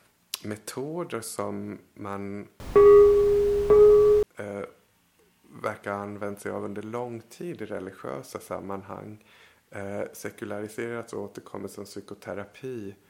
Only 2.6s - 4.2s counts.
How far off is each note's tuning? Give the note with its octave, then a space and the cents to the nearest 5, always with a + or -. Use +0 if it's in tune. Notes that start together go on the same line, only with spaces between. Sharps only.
G#4 -30
G#4 +10